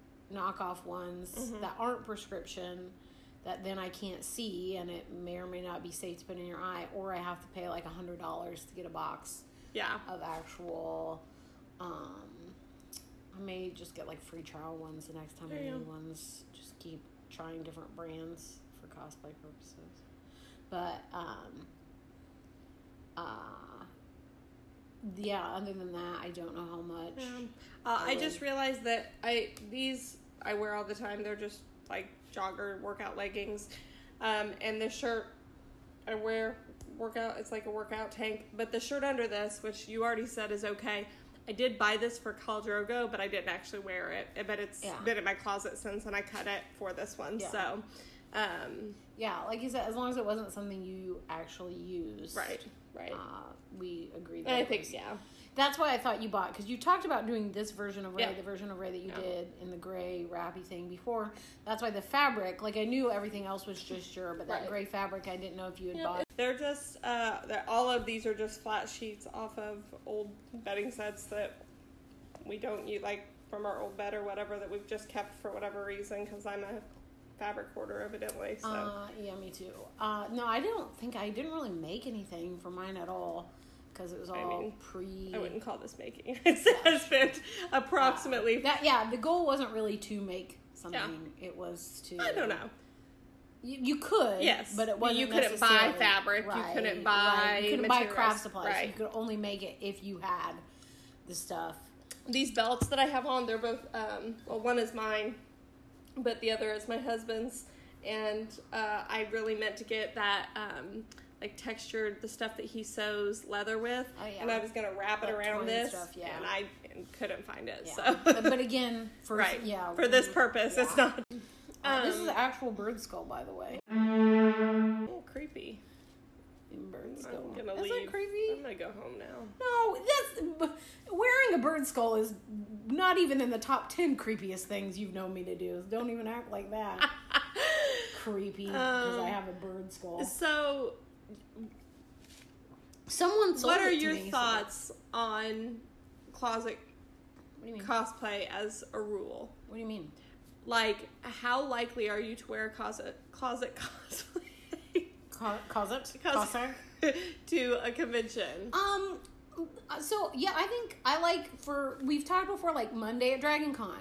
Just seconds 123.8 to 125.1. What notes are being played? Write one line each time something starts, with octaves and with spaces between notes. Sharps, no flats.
A3